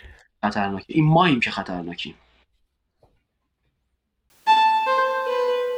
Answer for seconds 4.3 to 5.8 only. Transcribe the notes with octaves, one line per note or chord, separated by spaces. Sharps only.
A5
C5
B4